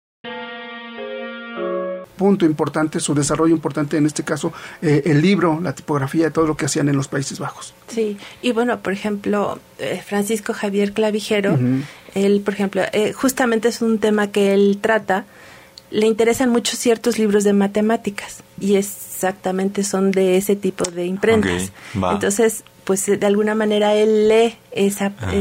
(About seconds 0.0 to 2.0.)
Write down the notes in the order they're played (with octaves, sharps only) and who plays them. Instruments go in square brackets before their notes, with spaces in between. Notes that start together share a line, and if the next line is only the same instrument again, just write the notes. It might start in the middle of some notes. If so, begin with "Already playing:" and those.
[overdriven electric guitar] A#3 [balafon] B4 A5
[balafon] G#4 C5
[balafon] F#3 F4 G#4 [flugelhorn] C#5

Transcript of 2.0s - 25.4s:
punto importante, su desarrollo importante, en este caso, eh, el libro, la tipografía, todo lo que hacían en los Países Bajos. Sí, y bueno, por ejemplo, eh, Francisco Javier Clavijero, él, por ejemplo, justamente es un tema que él trata, le interesan mucho ciertos libros de matemáticas y exactamente son de ese tipo de imprentas. Entonces, pues de alguna manera él lee esa,